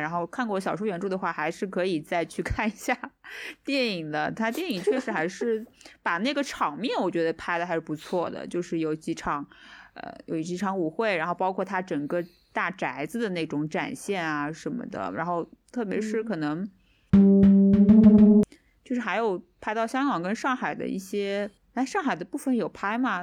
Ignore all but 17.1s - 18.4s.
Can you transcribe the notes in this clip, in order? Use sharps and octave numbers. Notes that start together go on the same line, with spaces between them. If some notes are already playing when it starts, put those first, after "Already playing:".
G3
G3
G#3
A3
G#3
G#3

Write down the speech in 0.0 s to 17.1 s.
然后看过小说原著的话，还是可以再去看一下电影的。他电影确实还是把那个场面，我觉得拍的还是不错的，就是有几场。呃，有几场舞会，然后包括它整个大宅子的那种展现啊什么的，然后特别是可能